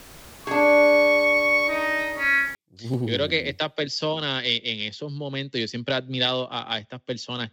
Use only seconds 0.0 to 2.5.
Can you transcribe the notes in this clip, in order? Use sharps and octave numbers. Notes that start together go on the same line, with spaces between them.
D4 G#4 C#6
D#4
C#4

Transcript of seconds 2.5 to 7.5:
Yo creo que estas personas, en, esos momentos, yo siempre he admirado a, estas personas